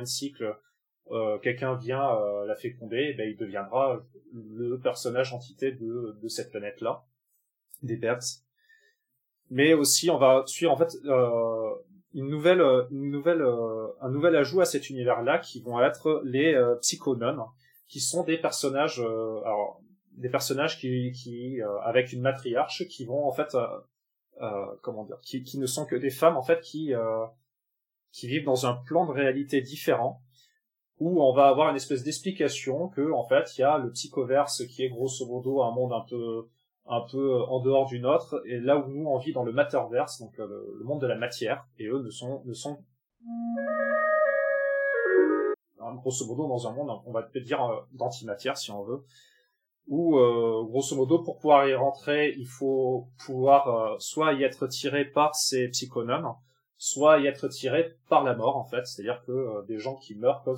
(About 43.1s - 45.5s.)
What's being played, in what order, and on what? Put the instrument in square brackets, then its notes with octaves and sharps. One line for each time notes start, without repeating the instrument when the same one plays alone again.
[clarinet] A#3
C#5
D#5
C#5
D#5
D#5
C#5
A#4
F#4
D#4
G#4